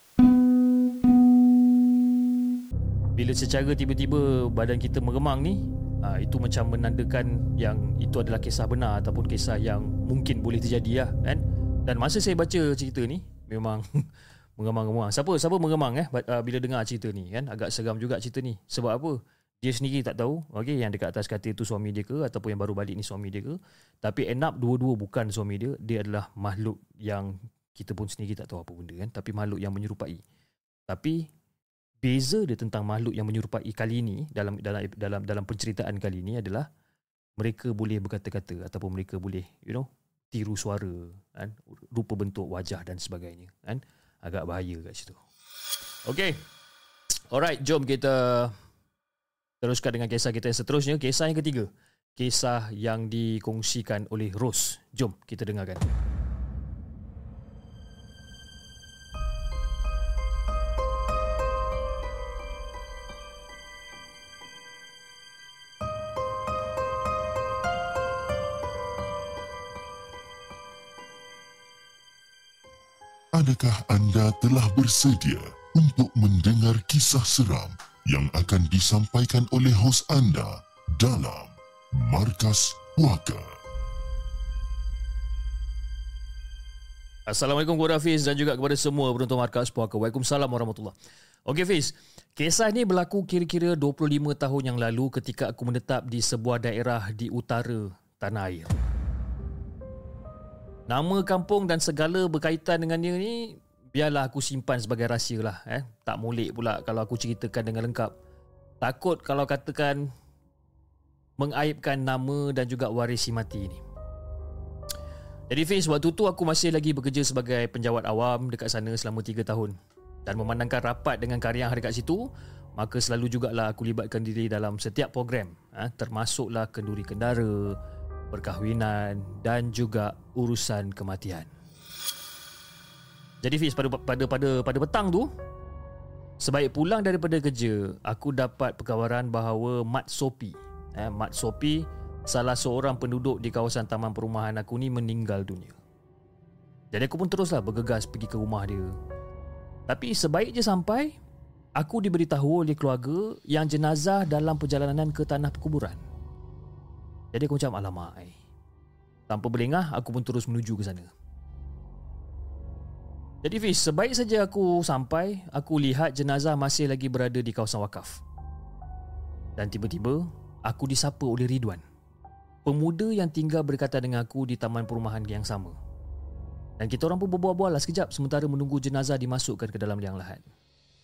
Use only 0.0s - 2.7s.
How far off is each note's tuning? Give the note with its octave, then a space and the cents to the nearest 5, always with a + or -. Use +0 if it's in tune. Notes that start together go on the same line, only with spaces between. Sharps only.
B3 +20
B3 +0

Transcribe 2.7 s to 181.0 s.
Bila secara tiba-tiba badan kita meremang ni uh, itu macam menandakan yang itu adalah kisah benar ataupun kisah yang mungkin boleh terjadi lah kan? Dan masa saya baca cerita ni memang mengemang-gemang siapa siapa mengemang eh uh, bila dengar cerita ni kan? Agak seram juga cerita ni. Sebab apa? Dia sendiri tak tahu okey yang dekat atas katil tu suami dia ke ataupun yang baru balik ni suami dia ke. Tapi end up dua-dua bukan suami dia. Dia adalah makhluk yang kita pun sendiri tak tahu apa benda kan? Tapi makhluk yang menyerupai. Tapi beza dia tentang makhluk yang menyerupai kali ini dalam dalam dalam dalam penceritaan kali ini adalah mereka boleh berkata-kata ataupun mereka boleh you know tiru suara kan? Rupa bentuk wajah dan sebagainya kan? Agak bahaya kat situ. Okey. Alright jom kita teruskan dengan kisah kita yang seterusnya. Kisah yang ketiga. Kisah yang dikongsikan oleh Rose. Jom kita dengarkan Adakah anda telah bersedia untuk mendengar kisah seram yang akan disampaikan oleh hos anda dalam Markas Puaka? Assalamualaikum kepada Hafiz dan juga kepada semua penonton Markas Puaka. Waalaikumsalam warahmatullahi Okey Fiz, kisah ini berlaku kira-kira 25 tahun yang lalu ketika aku menetap di sebuah daerah di utara tanah air. Nama kampung dan segala berkaitan dengan dia ni biarlah aku simpan sebagai rahsia lah eh. Tak mulik pula kalau aku ceritakan dengan lengkap. Takut kalau katakan mengaibkan nama dan juga waris si mati ni. Jadi Fiz, waktu tu aku masih lagi bekerja sebagai penjawat awam dekat sana selama 3 tahun. Dan memandangkan rapat dengan karya yang dekat situ, maka selalu jugalah aku libatkan diri dalam setiap program. Eh, termasuklah kenduri kendara, perkahwinan dan juga urusan kematian. Jadi Fiz pada pada pada pada petang tu sebaik pulang daripada kerja aku dapat perkabaran bahawa Mat Sopi eh Mat Sopi salah seorang penduduk di kawasan taman perumahan aku ni meninggal dunia. Jadi aku pun teruslah bergegas pergi ke rumah dia. Tapi sebaik je sampai aku diberitahu oleh keluarga yang jenazah dalam perjalanan ke tanah perkuburan. Jadi aku macam alamak eh. Tanpa berlengah aku pun terus menuju ke sana. Jadi Fiz sebaik saja aku sampai Aku lihat jenazah masih lagi berada di kawasan wakaf. Dan tiba-tiba Aku disapa oleh Ridwan. Pemuda yang tinggal berdekatan dengan aku di taman perumahan yang sama. Dan kita orang pun berbual-bual lah sekejap Sementara menunggu jenazah dimasukkan ke dalam liang lahat.